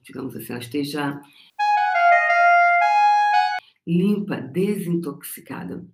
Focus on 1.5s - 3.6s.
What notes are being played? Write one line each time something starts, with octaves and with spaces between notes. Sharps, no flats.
G#5
F#5
F5
D#5
F5
G#5
F#5